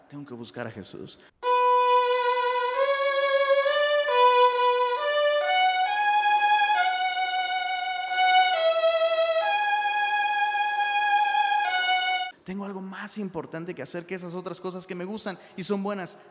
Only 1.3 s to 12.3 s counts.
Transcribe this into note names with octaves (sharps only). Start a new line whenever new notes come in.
B4
C#5
D5
B4
B4
D5
F#5
G#5
F#5
F#5
E5
G#5
G#5
F#5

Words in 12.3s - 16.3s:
Tengo algo más importante que hacer que esas otras cosas que me gustan y son buenas.